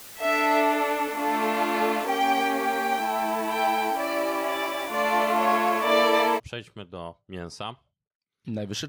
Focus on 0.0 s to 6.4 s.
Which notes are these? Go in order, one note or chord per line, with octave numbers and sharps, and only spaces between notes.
D4 A4 E5
A3 D4 F4 A4
A#3 C#4 G4 G5
G5
A3 E4 A4
G5
C#4 E4 G4 D5
D5
A3 D4 F4 A4 D5
C#5
A#3 E4 A4 D5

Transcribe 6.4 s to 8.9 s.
przejdźmy do mięsa. Najwyższy